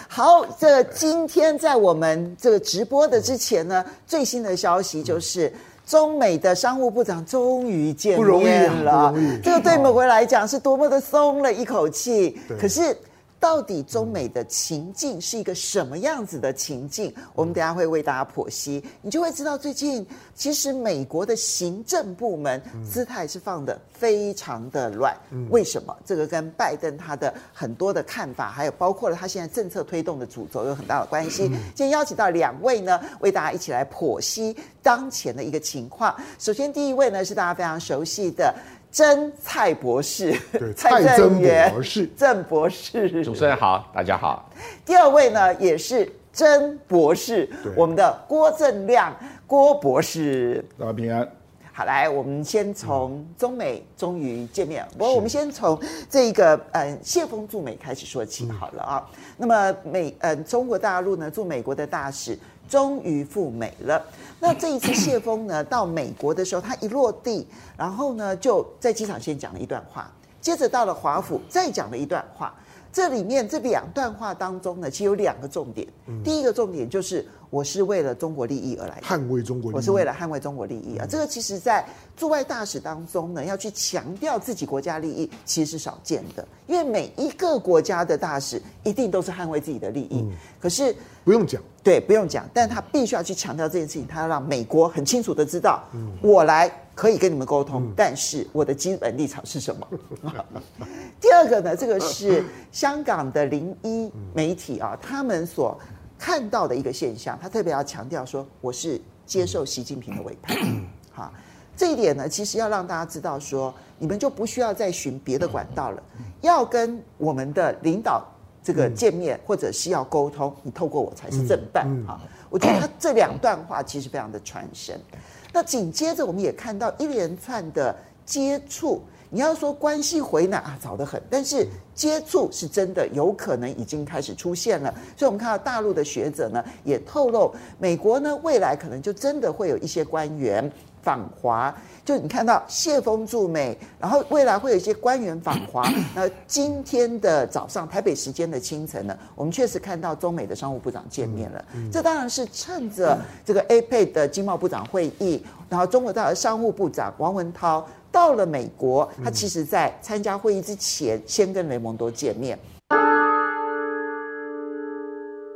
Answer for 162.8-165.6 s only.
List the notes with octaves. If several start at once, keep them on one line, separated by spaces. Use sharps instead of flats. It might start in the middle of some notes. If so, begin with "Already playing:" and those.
D4 G#4 A4